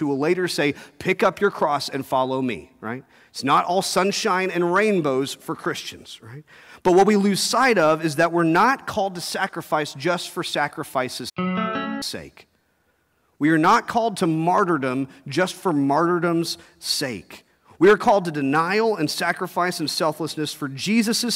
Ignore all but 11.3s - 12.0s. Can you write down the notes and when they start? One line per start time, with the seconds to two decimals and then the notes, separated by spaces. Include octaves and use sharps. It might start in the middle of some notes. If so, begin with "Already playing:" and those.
11.38 F#3
11.57 A3
11.75 C#4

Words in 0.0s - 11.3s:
who will later say, Pick up your cross and follow me, right? It's not all sunshine and rainbows for Christians, right? But what we lose sight of is that we're not called to sacrifice just for sacrifice's